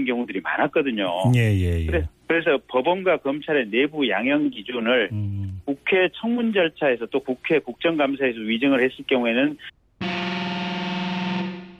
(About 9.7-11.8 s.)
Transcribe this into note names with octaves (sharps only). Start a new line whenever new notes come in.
F#3 F4